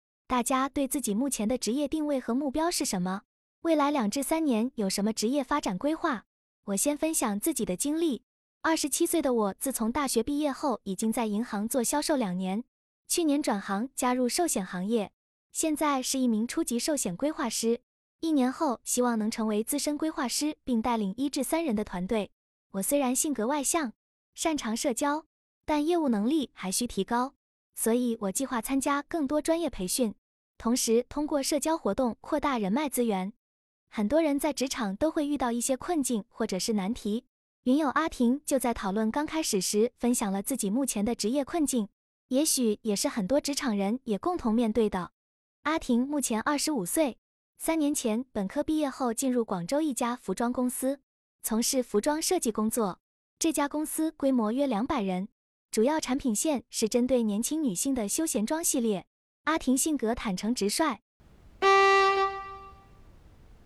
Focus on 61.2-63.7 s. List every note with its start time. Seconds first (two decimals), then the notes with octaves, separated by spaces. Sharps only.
61.63 G4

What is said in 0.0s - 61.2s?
大家对自己目前的职业定位和目标是什么？未来两至三年有什么职业发展规划？我先分享自己的经历。二十七岁的我，自从大学毕业后，已经在银行做销售两年，去年转行加入寿险行业，现在是一名初级寿险规划师。一年后，希望能成为资深规划师，并带领一至三人的团队。我虽然性格外向，擅长社交，但业务能力还需提高，所以我计划参加更多专业培训，同时通过社交活动扩大人脉资源。很多人在职场都会遇到一些困境或者是难题，云友阿婷就在讨论刚开始时分享了自己目前的职业困境，也许也是很多职场人也共同面对的。阿婷目前二十五岁。三年前，本科毕业后进入广州一家服装公司，从事服装设计工作。这家公司规模约两百人，主要产品线是针对年轻女性的休闲装系列。阿婷性格坦诚直率，